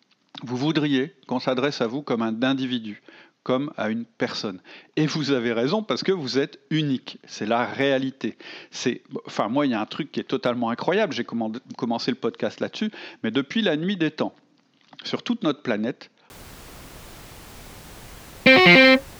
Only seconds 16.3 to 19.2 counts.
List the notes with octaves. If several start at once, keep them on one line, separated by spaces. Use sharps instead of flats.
C4
F#4
F3
C4